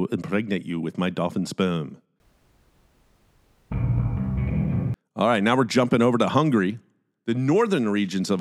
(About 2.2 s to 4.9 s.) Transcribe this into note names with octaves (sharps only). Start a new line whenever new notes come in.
F1 A#1 G2 C#3
G1
C2
D2 B2
D#3 G3 A3 A#3
A2 C3 F3 F#3